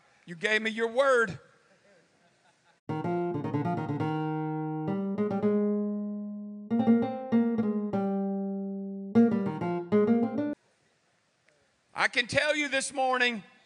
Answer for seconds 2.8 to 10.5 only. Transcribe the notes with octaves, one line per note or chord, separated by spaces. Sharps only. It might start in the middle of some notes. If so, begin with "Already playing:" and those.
D#3
F3
D3
D#3
D3
F3
D#3
D3
D#3
G3
G#3
G3
G#3
A#3
C4
A#3
C4
A#3
A#3
G#3
G3
A#3
G3
D#3
F3
G#3
A#3
C4
D4